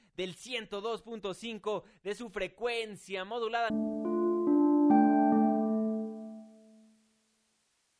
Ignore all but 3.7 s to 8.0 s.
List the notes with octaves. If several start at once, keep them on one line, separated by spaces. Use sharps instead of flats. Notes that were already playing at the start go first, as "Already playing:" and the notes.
Already playing: A3 D4
F4
D4
A3 G5
A3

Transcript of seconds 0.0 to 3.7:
del 102.5 de su frecuencia modulada.